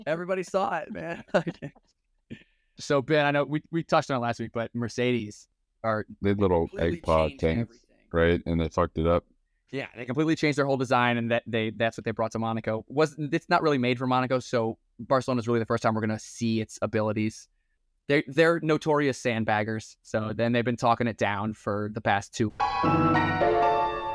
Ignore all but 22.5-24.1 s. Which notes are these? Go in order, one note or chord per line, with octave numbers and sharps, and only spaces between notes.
G5 G#5 B5 C#6
G1 D#3 E3 E6 E7
F#5 A#5 A#6 D7
F4 A4 C#5 D5 F5
C#5 A5 D6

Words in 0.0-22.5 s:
Everybody saw it, man. so Ben, I know we, we touched on it last week, but Mercedes are They little egg pod changed tanks, everything. right? And they fucked it up. Yeah, they completely changed their whole design, and that they that's what they brought to Monaco. Was it's not really made for Monaco, so Barcelona is really the first time we're gonna see its abilities. They're they're notorious sandbaggers, so then they've been talking it down for the past two